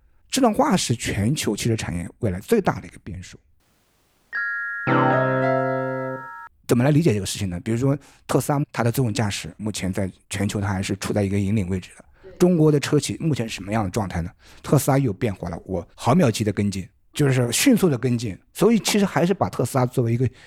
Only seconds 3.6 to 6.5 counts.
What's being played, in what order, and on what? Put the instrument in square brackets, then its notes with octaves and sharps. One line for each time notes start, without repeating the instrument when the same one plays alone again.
[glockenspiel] F6 G#6 A#6
[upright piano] A2 E3 D4 [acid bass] C3 [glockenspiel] A#5 E6 F6
[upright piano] C2 D#5 [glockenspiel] G#6
[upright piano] E5 F5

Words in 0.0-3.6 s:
智能化是全球汽车产业未来最大的一个变数。